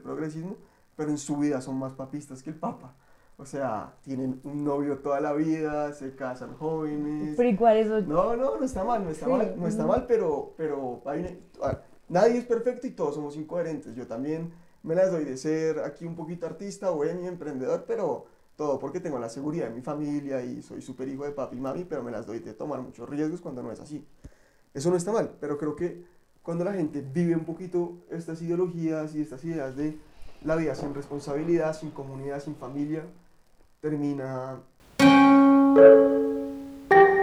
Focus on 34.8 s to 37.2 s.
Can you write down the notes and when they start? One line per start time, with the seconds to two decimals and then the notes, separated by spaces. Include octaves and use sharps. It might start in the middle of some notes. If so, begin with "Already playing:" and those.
34.99 C#4 G5
35.76 A4 C#5
36.91 G4 G5 A#6